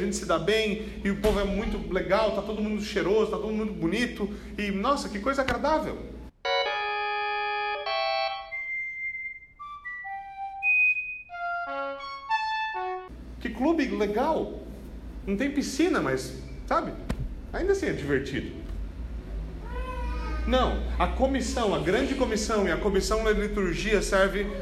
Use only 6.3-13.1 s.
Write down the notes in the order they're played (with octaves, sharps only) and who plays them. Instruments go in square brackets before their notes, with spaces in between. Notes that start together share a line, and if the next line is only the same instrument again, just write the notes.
[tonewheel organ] A#4 C#5 F#5 B5
G#4 D5 G#5
E5 G5 C#6
[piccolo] C7
D6
B6
G5
D#7
[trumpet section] F5
C#4
C#6
A5
F#4